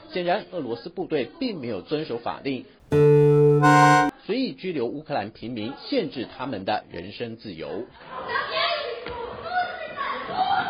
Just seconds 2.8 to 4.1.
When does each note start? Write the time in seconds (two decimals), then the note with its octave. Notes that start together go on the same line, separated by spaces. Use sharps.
2.92 D3 A4
3.63 D4 A#4 C5 F#5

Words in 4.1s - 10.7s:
随意拘留乌克兰平民，限制他们的人身自由。